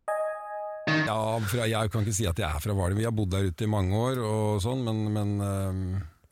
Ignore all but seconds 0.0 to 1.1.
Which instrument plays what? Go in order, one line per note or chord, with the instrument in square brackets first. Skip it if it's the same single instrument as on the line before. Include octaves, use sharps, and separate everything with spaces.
[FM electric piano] D#5 G#5
[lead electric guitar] D#3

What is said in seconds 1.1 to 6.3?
Ja, fra, jeg kan ikke si at jeg er fra Hvaler. Vi har bodd der ute i mange år, og sånn, men, men um,